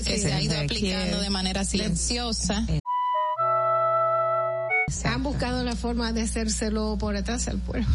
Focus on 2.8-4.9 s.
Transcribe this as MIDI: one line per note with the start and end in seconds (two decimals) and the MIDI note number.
2.86 3.36 83
3.15 3.30 75
3.38 4.67 47
3.38 4.67 76
3.38 4.46 88
4.70 4.82 69
4.70 4.82 78
4.70 4.82 97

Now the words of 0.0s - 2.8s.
se, ha ido aplicando de manera silenciosa.